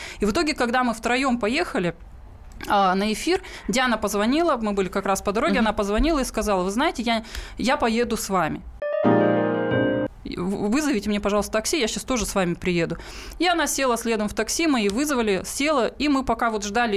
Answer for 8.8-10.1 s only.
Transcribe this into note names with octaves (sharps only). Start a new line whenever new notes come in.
D5
D#5
A#2 F3 G#3 D#4 G4 F5
D5
C5
A#4
C5
C2 A#2 G#3 D4 C5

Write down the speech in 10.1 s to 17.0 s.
вызовите мне, пожалуйста, такси, я сейчас тоже с вами приеду. И она села следом в такси, мы ее вызвали, села, и мы пока вот ждали